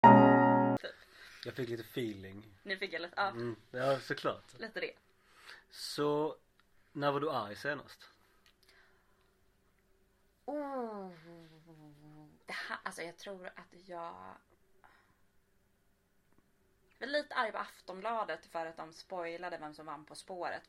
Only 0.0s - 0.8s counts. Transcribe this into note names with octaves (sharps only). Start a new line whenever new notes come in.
B2 G#3 C#4 A#5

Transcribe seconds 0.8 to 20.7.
Typ. Jag fick lite feeling. Nu fick jag lite, ja, Mm, ja, såklart. lite det. Så, när var du arg senast? Oh. Det här, alltså jag tror att jag jag var lite arg på Aftonbladet för att de spoilade vem som vann På spåret.